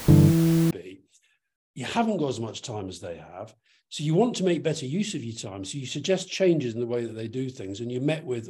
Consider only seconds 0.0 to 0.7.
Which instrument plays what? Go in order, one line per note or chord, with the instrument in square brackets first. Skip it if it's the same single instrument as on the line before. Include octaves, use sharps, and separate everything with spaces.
[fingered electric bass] G2 D3 E3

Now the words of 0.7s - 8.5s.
be. You haven't got as much time as they have. So you want to make better use of your time. So you suggest changes in the way that they do things, and you're met with,